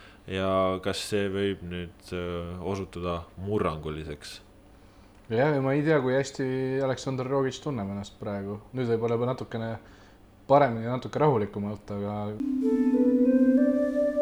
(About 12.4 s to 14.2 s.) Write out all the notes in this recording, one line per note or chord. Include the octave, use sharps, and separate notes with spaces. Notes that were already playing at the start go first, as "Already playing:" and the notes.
Already playing: C4 D4
B3 A4
C4
D4 B4
B3
C4 C5
D4 D5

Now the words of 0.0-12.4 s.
Ja kas see võib nüüd osutuda murranguliseks? Jah, ja ma ei tea, kui hästi Aleksandr Rogic tunneb ennast praegu, nüüd võib-olla juba natukene paremini, natuke rahulikumalt, aga